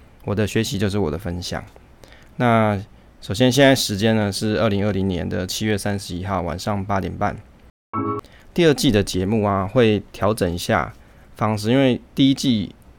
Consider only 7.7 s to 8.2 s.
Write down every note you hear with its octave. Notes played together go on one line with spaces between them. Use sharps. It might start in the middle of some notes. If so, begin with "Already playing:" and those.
A2 G#3 C#4 C#6 E6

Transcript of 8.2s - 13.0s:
第二季的节目啊会调整一下。方式，因为第一季